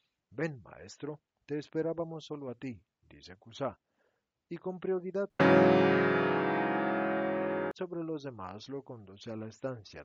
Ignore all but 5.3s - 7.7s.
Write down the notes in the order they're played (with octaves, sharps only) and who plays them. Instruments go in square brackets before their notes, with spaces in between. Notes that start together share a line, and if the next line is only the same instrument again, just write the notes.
[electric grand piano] G#2 C#3 E3 F#3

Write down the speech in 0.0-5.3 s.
Ven, maestro, te esperábamos solo a ti, dice Cusá, y con prioridad